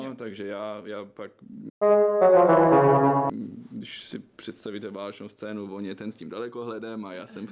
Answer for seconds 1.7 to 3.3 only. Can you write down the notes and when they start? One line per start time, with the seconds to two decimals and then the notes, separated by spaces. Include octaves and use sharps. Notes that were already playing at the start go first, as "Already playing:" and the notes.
1.81 G#3
2.21 F#3
2.35 F3
2.48 E3
2.72 C#3
2.82 C#3
2.93 C#3
3.03 C#3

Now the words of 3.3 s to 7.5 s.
když si představíte válečnou scénu, on je ten s tím dalekohledem a já jsem v